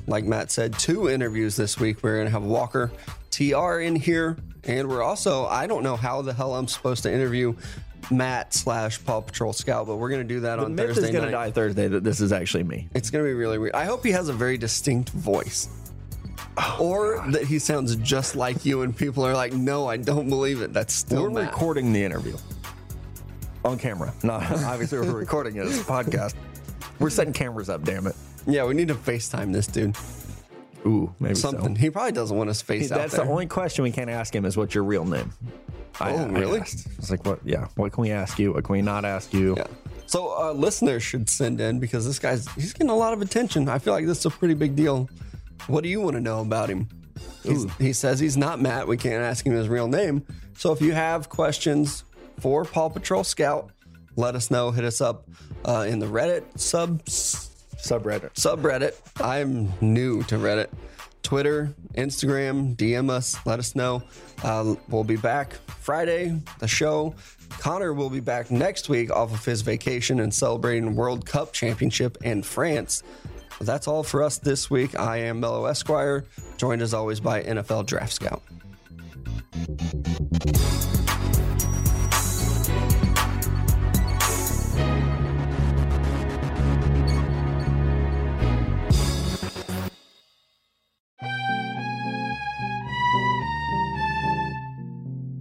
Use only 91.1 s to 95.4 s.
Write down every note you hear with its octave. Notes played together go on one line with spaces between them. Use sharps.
B2 G5
F#3 A3 C4
B2 G#5
F#3 A3 C4
C#2
B2 G3
C#2 B5
B2 G3
D2 A#5
C#3 E3 G3
D2 A5
C#3 E3 G3
C3
F3 A#3
C3